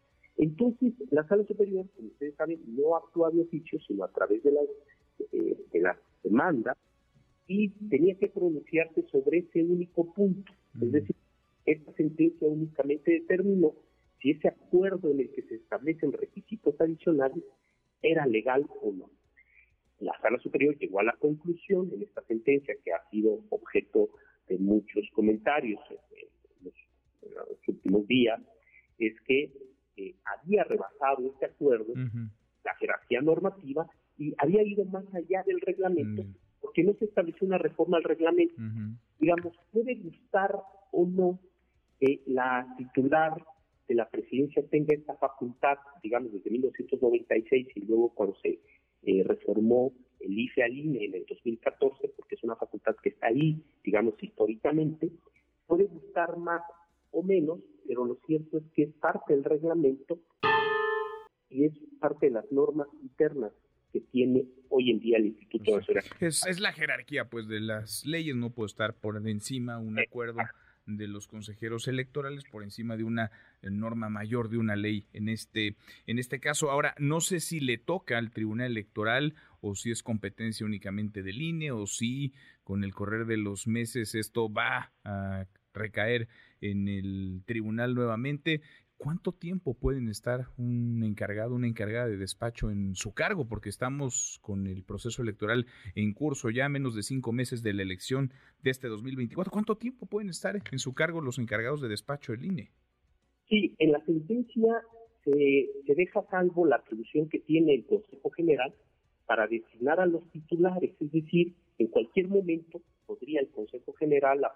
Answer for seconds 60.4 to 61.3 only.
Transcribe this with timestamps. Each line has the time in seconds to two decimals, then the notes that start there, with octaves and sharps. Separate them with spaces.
60.44 G#4 A4 A5 C6